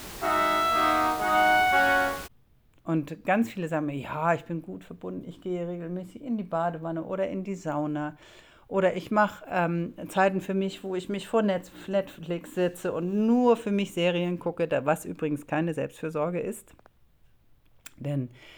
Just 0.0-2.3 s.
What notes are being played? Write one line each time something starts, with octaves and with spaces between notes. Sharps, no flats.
G#3 D#4 F#4 E5
A#3 D#4 F#4
G#3 D#4 F#4 F#5
A#3 C#4 F#4